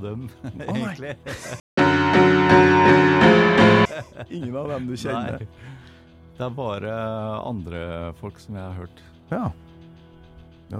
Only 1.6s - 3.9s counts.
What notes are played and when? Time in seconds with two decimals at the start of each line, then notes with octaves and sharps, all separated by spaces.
1.77 F#2 D3 F#3
2.13 F#2 D3 F#3
2.49 F#2 D3 F#3
2.85 F#2 D3 F#3
3.21 A1 A2 F3 G#3
3.58 A1 A2 F3 G#3